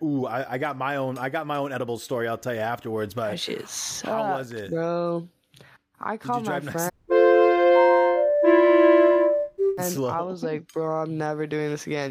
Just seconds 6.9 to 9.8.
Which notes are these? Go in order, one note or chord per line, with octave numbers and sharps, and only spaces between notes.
F4 A4 C5
A#5
D5
E4 F4
G4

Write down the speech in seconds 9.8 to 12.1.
friend. I was like, bro, I'm never doing this again.